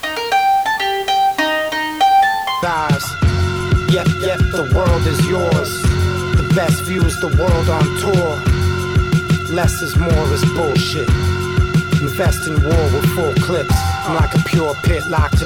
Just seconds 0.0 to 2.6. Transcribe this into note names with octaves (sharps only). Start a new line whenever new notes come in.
D#4
A#4
G5
A5
G4
G5
D#4
D#4
G5
A5
C6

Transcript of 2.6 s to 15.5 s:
ours. Yep, yep, the world is yours. The best views, the world on tour. Less is more is bullshit. Invest in war with full clips. I'm like a pure pit locked to